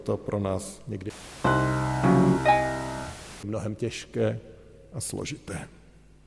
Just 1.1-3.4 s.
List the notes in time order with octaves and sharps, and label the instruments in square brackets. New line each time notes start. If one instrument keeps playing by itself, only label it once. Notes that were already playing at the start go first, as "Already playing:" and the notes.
[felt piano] C2 D#4 F#6 [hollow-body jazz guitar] C5
[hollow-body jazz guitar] C#3 F3 F#3
D#5 G#5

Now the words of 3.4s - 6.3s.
mnohem těžké a složité.